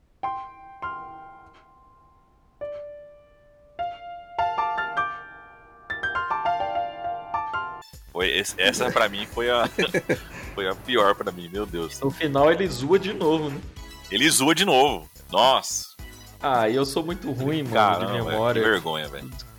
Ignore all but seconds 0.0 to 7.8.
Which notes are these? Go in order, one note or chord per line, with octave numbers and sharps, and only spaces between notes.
G5 C6
C6 F6
D5
F5
F5 A5
A5 D6
F6 A6
D6 G6
A6
G6
C6 F6
A5 D6
F5 A5
D5 G5
F5
F5
A5 D6
C6 F6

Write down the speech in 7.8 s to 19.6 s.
Foi, esse- essa pra mim foi a, foi a pior pra mim, meu Deus. No final ele zoa de novo, né? Ele zoa de novo. Nossa, Ah, e eu sou muito ruim, mano, caramba, de que memória. vergonha, velho.